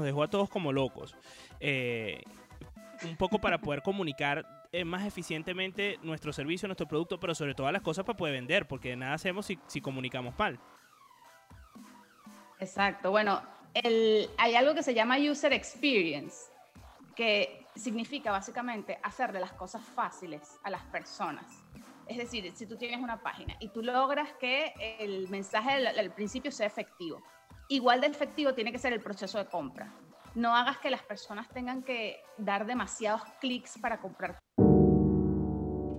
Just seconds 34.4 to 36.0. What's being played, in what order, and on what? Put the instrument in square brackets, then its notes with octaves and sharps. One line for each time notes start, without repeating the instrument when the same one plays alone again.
[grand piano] D2 G2 D#3 A#3 F#4 A4